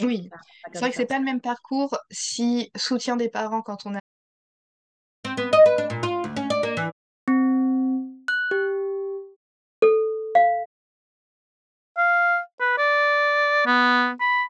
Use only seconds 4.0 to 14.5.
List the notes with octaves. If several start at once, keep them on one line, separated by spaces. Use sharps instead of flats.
C4
B3
D#5
B4
D4
A#2
F4
D2
C#4
D5
A#3
E3
C4
F#6
G4
A4
F5
F5
B4
D5
B3
B5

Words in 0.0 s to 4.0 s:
Oui, c'est vrai que c'est pas le même parcours si soutien des parents quand on est